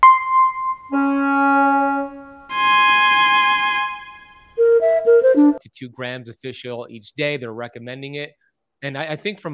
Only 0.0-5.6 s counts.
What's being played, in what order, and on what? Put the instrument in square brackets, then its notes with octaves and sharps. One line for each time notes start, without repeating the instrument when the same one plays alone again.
[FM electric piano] C6
[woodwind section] C#4
[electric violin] G#5 C6
[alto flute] A#4
E5
A#4
C5
D4